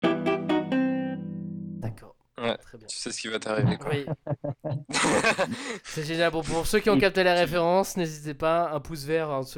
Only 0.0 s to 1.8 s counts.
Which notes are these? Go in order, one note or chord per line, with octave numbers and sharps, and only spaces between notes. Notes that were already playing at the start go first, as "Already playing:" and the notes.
G2 E3 B3 E4 G4
E4 G4
D#4 F#4
C4